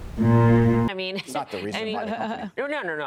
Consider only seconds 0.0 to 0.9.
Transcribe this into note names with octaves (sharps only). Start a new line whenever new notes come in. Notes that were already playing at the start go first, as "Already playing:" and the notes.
A#2